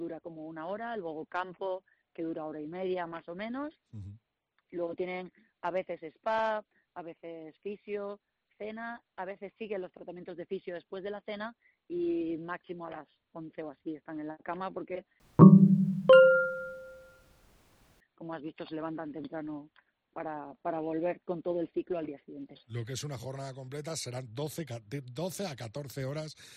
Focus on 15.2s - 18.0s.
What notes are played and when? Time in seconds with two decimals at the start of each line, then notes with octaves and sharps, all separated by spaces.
15.39 D#3 E3 F#3 G3
16.09 C5 F6